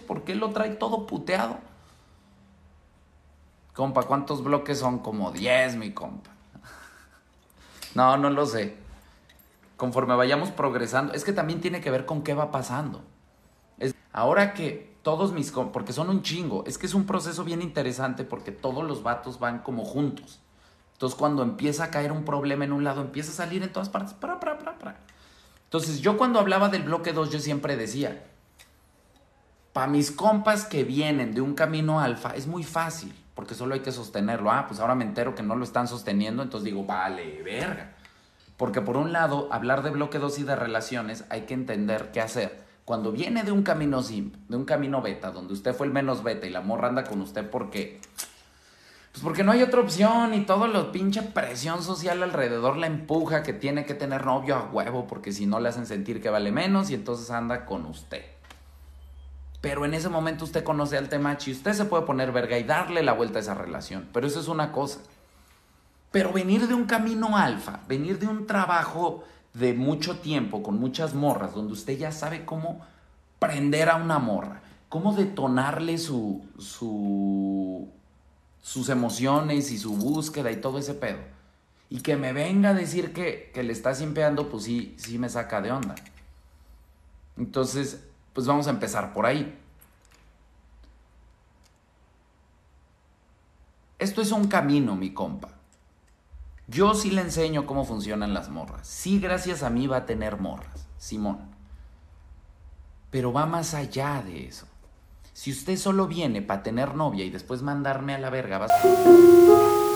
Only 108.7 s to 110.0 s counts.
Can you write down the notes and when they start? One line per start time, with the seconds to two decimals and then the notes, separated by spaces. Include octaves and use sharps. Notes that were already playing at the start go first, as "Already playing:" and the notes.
Already playing: F5
108.84 F#4
109.05 F4
109.48 G#4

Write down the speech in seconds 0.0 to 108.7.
¿Por qué lo trae todo puteado? Compa, ¿cuántos bloques son? Como 10, mi compa. No, no lo sé. Conforme vayamos progresando, es que también tiene que ver con qué va pasando. Es, ahora que todos mis... Porque son un chingo. Es que es un proceso bien interesante porque todos los vatos van como juntos. Entonces cuando empieza a caer un problema en un lado, empieza a salir en todas partes. Pra, pra, pra, Entonces yo cuando hablaba del bloque 2, yo siempre decía, para mis compas que vienen de un camino alfa, es muy fácil porque solo hay que sostenerlo. Ah, pues ahora me entero que no lo están sosteniendo, entonces digo, vale, verga. Porque por un lado, hablar de bloque 2 y de relaciones, hay que entender qué hacer. Cuando viene de un camino simp, de un camino beta, donde usted fue el menos beta y la morra anda con usted porque... Pues porque no hay otra opción y todo lo pinche presión social alrededor la empuja que tiene que tener novio a huevo porque si no le hacen sentir que vale menos y entonces anda con usted. Pero en ese momento usted conoce al tema y usted se puede poner verga y darle la vuelta a esa relación. Pero eso es una cosa. Pero venir de un camino alfa, venir de un trabajo de mucho tiempo, con muchas morras, donde usted ya sabe cómo prender a una morra, cómo detonarle su, su, sus emociones y su búsqueda y todo ese pedo. Y que me venga a decir que, que le está simpeando, pues sí, sí me saca de onda. Entonces, pues vamos a empezar por ahí. Esto es un camino, mi compa. Yo sí le enseño cómo funcionan las morras. Sí, gracias a mí va a tener morras, Simón. Pero va más allá de eso. Si usted solo viene para tener novia y después mandarme a la verga, va a